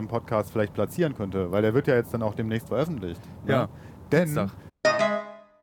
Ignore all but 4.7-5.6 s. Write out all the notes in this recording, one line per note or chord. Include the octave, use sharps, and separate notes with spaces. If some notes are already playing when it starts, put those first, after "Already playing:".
A2 D#5
G#3 E5